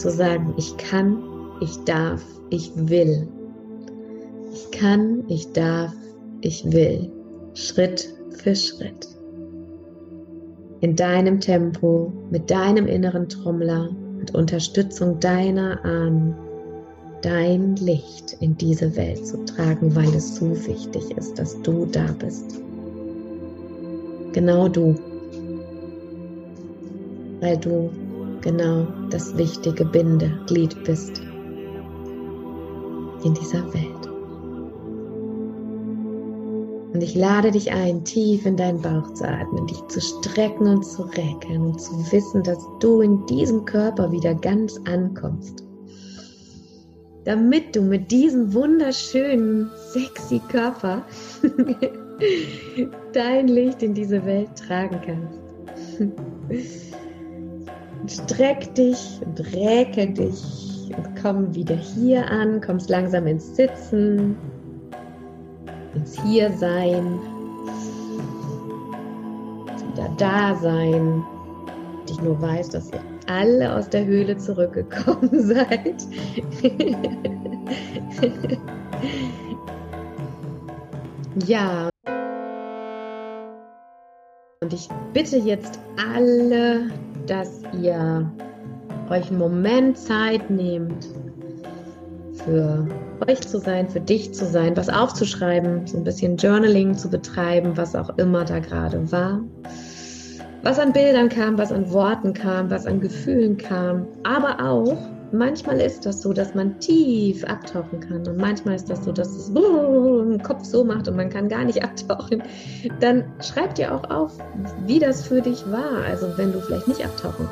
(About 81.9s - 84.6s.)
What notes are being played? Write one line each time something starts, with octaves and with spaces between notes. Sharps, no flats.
A3 C4 B4 F5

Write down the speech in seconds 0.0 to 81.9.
zu sagen, ich kann, ich darf, ich will. Ich kann, ich darf, ich will. Schritt für Schritt in deinem Tempo, mit deinem inneren Trommler, mit Unterstützung deiner Ahnen, dein Licht in diese Welt zu tragen, weil es so wichtig ist, dass du da bist. Genau du. Weil du genau das wichtige Bindeglied bist in dieser Welt. Und ich lade dich ein, tief in deinen Bauch zu atmen, dich zu strecken und zu recken und zu wissen, dass du in diesem Körper wieder ganz ankommst. Damit du mit diesem wunderschönen, sexy Körper dein Licht in diese Welt tragen kannst. Streck dich und räke dich und komm wieder hier an, kommst langsam ins Sitzen, ins Hiersein, wieder Dasein. Ich nur weiß, dass ihr alle aus der Höhle zurückgekommen seid. ja,